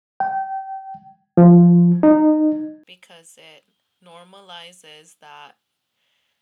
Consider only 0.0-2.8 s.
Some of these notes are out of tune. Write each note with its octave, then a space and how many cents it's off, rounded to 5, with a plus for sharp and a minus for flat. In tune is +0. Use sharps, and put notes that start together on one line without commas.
G5 -25
F3 -10
D#4 -20